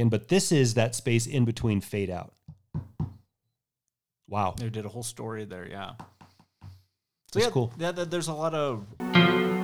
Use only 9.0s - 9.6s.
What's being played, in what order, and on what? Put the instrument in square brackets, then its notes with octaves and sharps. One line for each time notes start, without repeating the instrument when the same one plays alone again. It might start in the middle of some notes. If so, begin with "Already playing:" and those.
Already playing: [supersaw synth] F#3 B3 F#4 A4
[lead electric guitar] F3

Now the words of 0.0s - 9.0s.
in, but this is that space in between fade out. Wow. They did a whole story there. Yeah. So yeah, cool. Yeah, there's a lot of